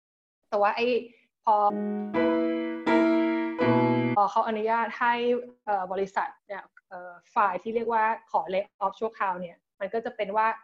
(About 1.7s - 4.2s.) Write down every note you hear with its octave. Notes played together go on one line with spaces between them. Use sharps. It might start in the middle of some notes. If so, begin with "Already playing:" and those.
Already playing: G#3 D#4 F#4
A#3 E4 B4
A#3 E4 A#4
B2 A#3 E4 B4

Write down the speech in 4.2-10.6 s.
เขาอนุญาตให้บริษัทเนี่ย ฝ่ายที่เรียกว่าขอ lay off ชั่วคราวเนี่ยมันก็จะเป็นว่า